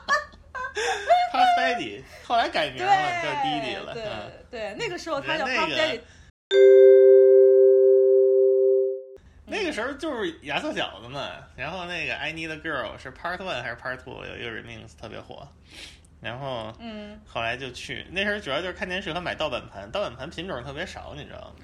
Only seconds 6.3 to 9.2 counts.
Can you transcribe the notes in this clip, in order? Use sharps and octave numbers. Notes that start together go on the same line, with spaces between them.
G4 C5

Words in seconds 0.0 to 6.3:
他 Daddy，后来改名了，叫弟弟了。对嗯对，那个时候他叫那 Pop Daddy。